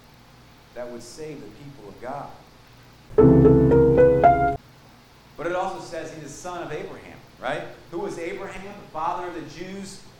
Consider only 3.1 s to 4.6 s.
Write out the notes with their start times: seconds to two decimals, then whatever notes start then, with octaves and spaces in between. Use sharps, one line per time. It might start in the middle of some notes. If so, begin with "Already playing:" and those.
3.18 C#2 C3 E3 A4
3.45 A4
3.71 A#4
3.98 B4
4.24 F5